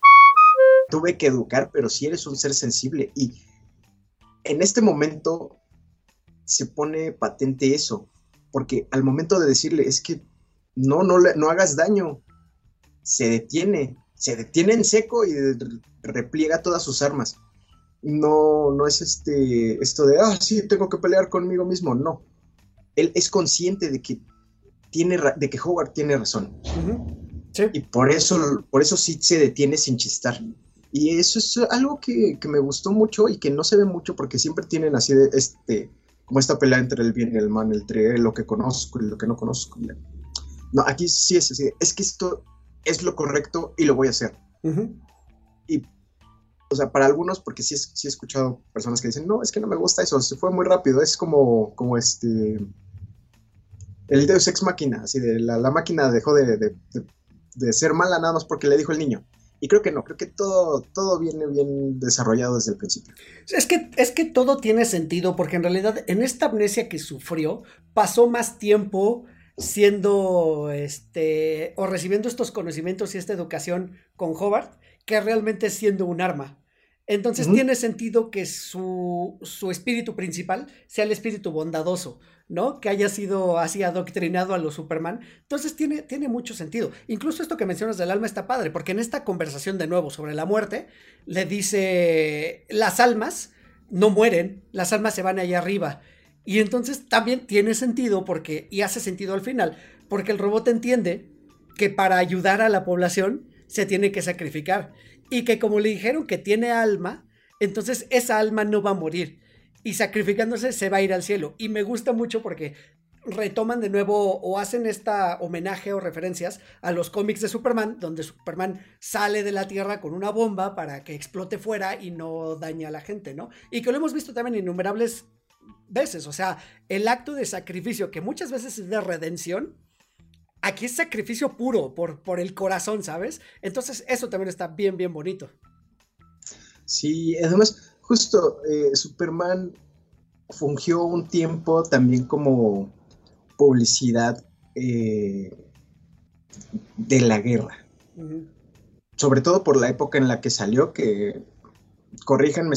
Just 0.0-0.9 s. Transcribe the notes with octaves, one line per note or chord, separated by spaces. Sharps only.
C#6
D#6
C5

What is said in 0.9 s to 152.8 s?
tuve que educar, pero si eres un ser sensible. Y en este momento se pone patente eso, porque al momento de decirle, es que no, no, no hagas daño, se detiene, se detiene en seco y re- repliega todas sus armas. No, no es este, esto de, ah, sí, tengo que pelear conmigo mismo, no. Él es consciente de que tiene, de que Howard tiene razón. Sí. Y por eso, por eso sí se detiene sin chistar. Y eso es algo que, que me gustó mucho y que no se ve mucho porque siempre tienen así de este, como esta pelea entre el bien y el mal, entre lo que conozco y lo que no conozco. No, aquí sí es así, es que esto es lo correcto y lo voy a hacer. Ujú. O sea, para algunos, porque sí, he escuchado personas que dicen, no, es que no me gusta eso, se fue muy rápido, es como, como este, el Deus Ex Máquina, así de la, la máquina dejó de, de- de- de ser mala nada más porque le dijo el niño. Y creo que no, creo que todo, todo viene bien desarrollado desde el principio. Es que, es que todo tiene sentido, porque en realidad en esta amnesia que sufrió, pasó más tiempo siendo este o recibiendo estos conocimientos y esta educación con Hobart que realmente siendo un arma. Entonces tiene sentido que su, su espíritu principal sea el espíritu bondadoso, ¿no? Que haya sido así adoctrinado a los Superman. Entonces tiene, tiene mucho sentido. Incluso esto que mencionas del alma está padre, porque en esta conversación de nuevo sobre la muerte, le dice, las almas no mueren, las almas se van allá arriba. Y entonces también tiene sentido porque, y hace sentido al final, porque el robot entiende que para ayudar a la población se tiene que sacrificar. Y que como le dijeron que tiene alma, entonces esa alma no va a morir. Y sacrificándose se va a ir al cielo. Y me gusta mucho porque retoman de nuevo o hacen esta homenaje o referencias a los cómics de Superman, donde Superman sale de la Tierra con una bomba para que explote fuera y no dañe a la gente, ¿no? Y que lo hemos visto también innumerables veces, o sea, el acto de sacrificio que muchas veces es de redención, aquí es sacrificio puro por, por el corazón, ¿sabes? Entonces eso también está bien, bien bonito. Sí, además, justo eh, Superman fungió un tiempo también como publicidad eh, de la guerra. Sobre todo por la época en la que salió, que corríjanme